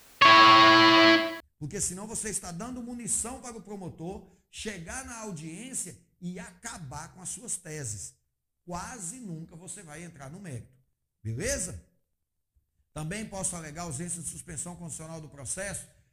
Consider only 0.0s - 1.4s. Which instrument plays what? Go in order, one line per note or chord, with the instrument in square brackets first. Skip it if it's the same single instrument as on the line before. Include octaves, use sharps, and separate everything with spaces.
[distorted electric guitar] E4 C#5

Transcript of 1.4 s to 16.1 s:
Porque senão você está dando munição para o promotor chegar na audiência e acabar com as suas teses. Quase nunca você vai entrar no mérito. Beleza? Também posso alegar ausência de suspensão condicional do processo